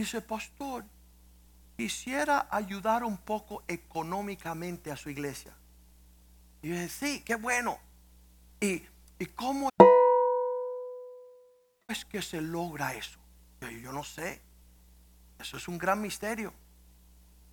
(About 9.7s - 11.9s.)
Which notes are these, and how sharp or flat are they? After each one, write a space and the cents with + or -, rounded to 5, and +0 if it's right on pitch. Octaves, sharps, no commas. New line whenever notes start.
B4 +15 A#5 +35